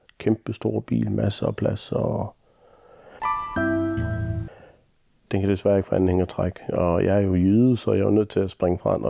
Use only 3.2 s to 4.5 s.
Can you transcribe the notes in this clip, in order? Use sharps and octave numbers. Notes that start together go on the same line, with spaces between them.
A5 B5 D6
G2 C4 E4 E5 G6
G1 E2 A2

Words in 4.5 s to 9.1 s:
den kan desværre ikke få anhængertræk. Og jeg er jo jyde, så jeg er jo nødt til at springe fra, når